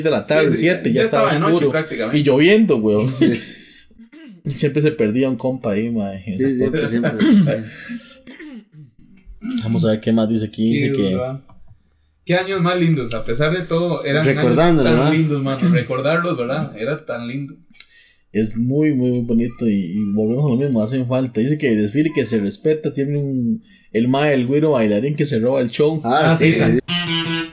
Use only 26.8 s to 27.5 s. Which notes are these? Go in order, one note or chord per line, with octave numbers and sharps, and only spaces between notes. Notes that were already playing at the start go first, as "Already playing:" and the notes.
F3
E3
E3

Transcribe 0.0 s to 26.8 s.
de la tarde, Sí, sí, siete, ya ya, estaba, estaba de noche oscuro, prácticamente. y lloviendo, weón. Siempre se perdía un compa ahí, mae. sí, siempre, siempre. Vamos a ver qué más dice aquí, Qué dice que... duro. Qué años más lindos, a pesar de todo, eran años tan ¿verdad? lindos, mano. Recordarlos, ¿verdad? Era tan lindo. Es muy, muy, muy bonito y, y volvemos a lo mismo, hacen falta. Dice que el desfile que se respeta tiene un... El mae, el güiro bailarín que se roba el show. Ah, En sí, San sí.